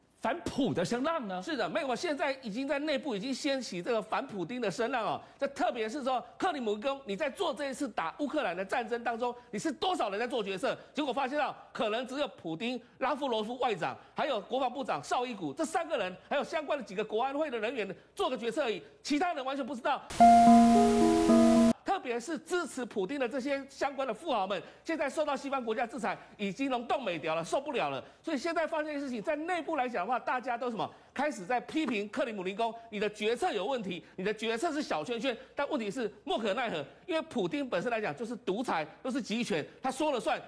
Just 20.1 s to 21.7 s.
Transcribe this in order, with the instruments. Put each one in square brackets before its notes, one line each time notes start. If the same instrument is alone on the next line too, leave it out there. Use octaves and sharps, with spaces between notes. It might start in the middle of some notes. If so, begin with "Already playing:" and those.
[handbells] A#3 F5
A#3
G#4
E4
A#3 E5
A#3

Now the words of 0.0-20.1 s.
反普的声浪呢？是的，美国。现在已经在内部已经掀起这个反普丁的声浪哦。这特别是说，克里姆林宫，你在做这一次打乌克兰的战争当中，你是多少人在做决策？结果发现到，可能只有普丁、拉夫罗夫外长，还有国防部长绍伊古这三个人，还有相关的几个国安会的人员做个决策而已，其他人完全不知道。